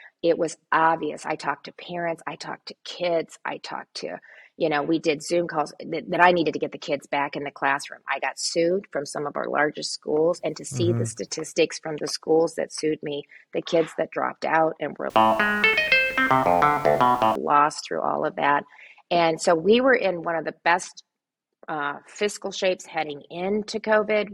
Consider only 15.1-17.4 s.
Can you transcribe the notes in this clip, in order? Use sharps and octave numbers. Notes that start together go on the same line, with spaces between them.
A2
G#3
A4
D#5
C5
C4
C3
F2
D3
D2
B2
A2